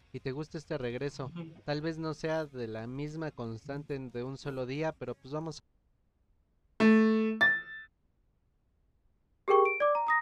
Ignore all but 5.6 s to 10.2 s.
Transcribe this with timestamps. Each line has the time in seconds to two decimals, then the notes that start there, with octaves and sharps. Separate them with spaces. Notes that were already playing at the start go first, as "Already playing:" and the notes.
6.80 A3
7.41 A6
9.48 G4 G#4 A#4 G5 C#6
9.65 D7
9.80 D5 D6
9.95 A#5
10.07 A#5 D#6 A#6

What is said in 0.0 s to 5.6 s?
y te gusta este regreso. Tal vez no sea de la misma constante de un solo día, pero pues vamos